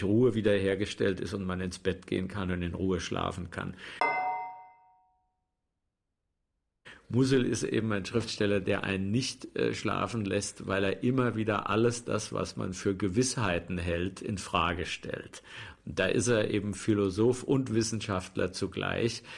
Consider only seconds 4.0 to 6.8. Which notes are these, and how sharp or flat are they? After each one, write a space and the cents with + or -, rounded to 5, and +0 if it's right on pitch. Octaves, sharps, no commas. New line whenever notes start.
F#5 +0 A#5 +0